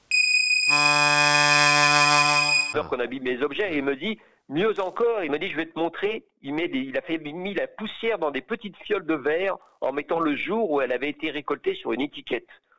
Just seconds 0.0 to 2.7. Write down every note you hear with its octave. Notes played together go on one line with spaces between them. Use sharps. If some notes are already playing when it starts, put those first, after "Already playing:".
D#7
D3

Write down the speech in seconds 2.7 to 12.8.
peur qu'on abîme mes objets. Et il me dit, mieux encore, il m'a dit, je vais te montrer. Il, a mis la poussière dans des petites fioles de verre en mettant le jour où elle avait été récoltée sur une étiquette.